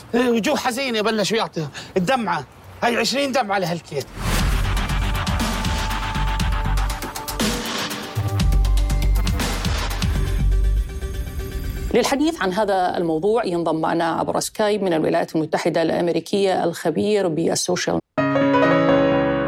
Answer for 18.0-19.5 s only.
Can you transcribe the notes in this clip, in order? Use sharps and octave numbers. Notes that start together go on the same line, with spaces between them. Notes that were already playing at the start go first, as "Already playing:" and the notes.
C#3 D#5
C#5
C#3
B4
E3 D#5
C#5
C#2 C#5
C#2